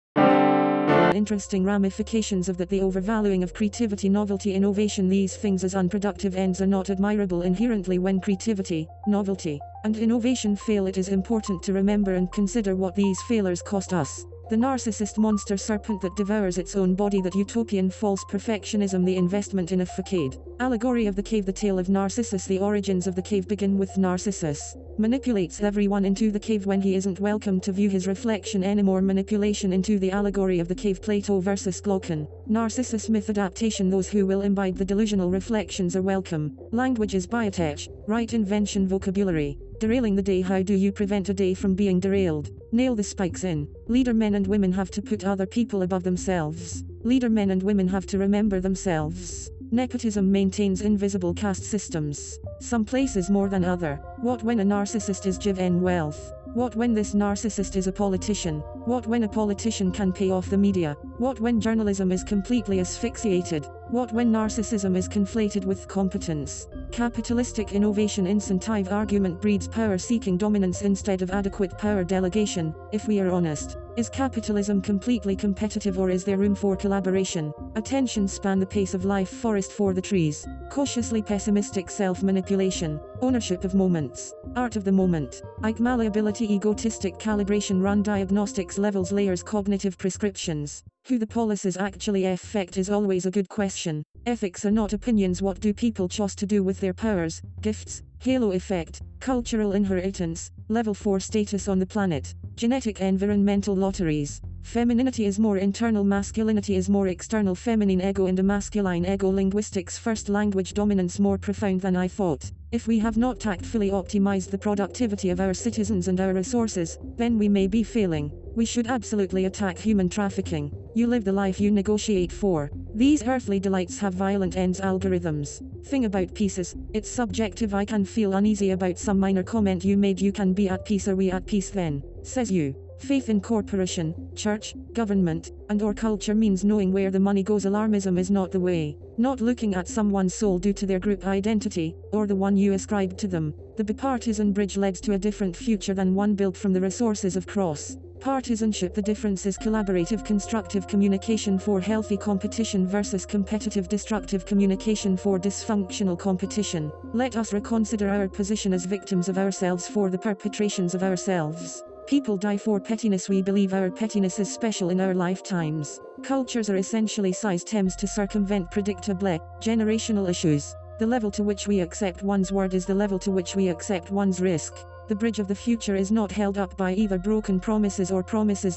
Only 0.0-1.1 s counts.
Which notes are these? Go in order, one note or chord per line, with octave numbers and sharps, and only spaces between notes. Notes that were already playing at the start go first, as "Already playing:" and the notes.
D3 G3 C4 G4
D3 F3 A3 D4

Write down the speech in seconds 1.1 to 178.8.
Interesting ramifications of that the overvaluing of creativity, novelty, innovation. These things as unproductive ends are not admirable inherently when creativity, novelty, and innovation fail. It is important to remember and consider what these failures cost us. The narcissist monster serpent that devours its own body, that utopian false perfectionism, the investment in a facade. Allegory of the cave, the tale of Narcissus. The origins of the cave begin with Narcissus. Manipulates everyone into the cave when he isn't welcome to view his reflection anymore. Manipulation into the allegory of the cave, Plato versus Glaucon. Narcissus myth adaptation. Those who will imbibe the delusional reflections are welcome. Language is biotech, right invention vocabulary. Derailing the day How do you prevent a day from being derailed? Nail the spikes in. Leader men and women have to put other people above themselves. Leader men and women have to remember themselves. Nepotism maintains invisible caste systems. Some places more than other. What when a narcissist is given wealth? What when this narcissist is a politician? What when a politician can pay off the media? What when journalism is completely asphyxiated? What when narcissism is conflated with competence? Capitalistic innovation incentive argument breeds power seeking dominance instead of adequate power delegation, if we are honest. Is capitalism completely competitive or is there room for collaboration? Attention span the pace of life forest for the trees. Cautiously pessimistic self manipulation. Ownership of moments. Art of the moment. Ike malleability egotistic calibration run diagnostics levels layers cognitive prescriptions. Who the policies actually affect is always a good question. Ethics are not opinions. What do people choose to do with their powers, gifts, halo effect, cultural inheritance, level 4 status on the planet, genetic environmental lotteries? Femininity is more internal, masculinity is more external, feminine ego and a masculine ego, linguistics, first language dominance more profound than I thought. If we have not tactfully optimized the productivity of our citizens and our resources, then we may be failing. We should absolutely attack human trafficking. You live the life you negotiate for. These earthly delights have violent ends algorithms. Thing about pieces, it's subjective. I can feel uneasy about some minor comment you made. You can be at peace. Are we at peace then? Says you. Faith in corporation, church, government, and or culture means knowing where the money goes. Alarmism is not the way. Not looking at someone's soul due to their group identity, or the one you ascribe to them. The bipartisan bridge leads to a different future than one built from the resources of cross. Partisanship The difference is collaborative constructive communication for healthy competition versus competitive destructive communication for dysfunctional competition. Let us reconsider our position as victims of ourselves for the perpetrations of ourselves. People die for pettiness. We believe our pettiness is special in our lifetimes. Cultures are essentially systems to circumvent predictable, generational issues. The level to which we accept one's word is the level to which we accept one's risk. The bridge of the future is not held up by either broken promises or promises